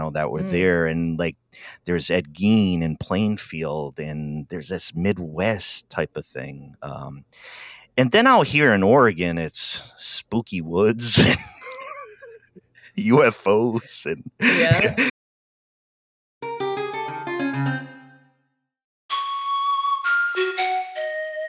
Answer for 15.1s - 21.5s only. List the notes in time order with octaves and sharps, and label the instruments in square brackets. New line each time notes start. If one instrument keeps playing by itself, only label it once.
[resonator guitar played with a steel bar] A#4
G4
G#4
A4
D#3
F4
C#4
C#3
C4
[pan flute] C#6
F6
F#4
F#5
D#5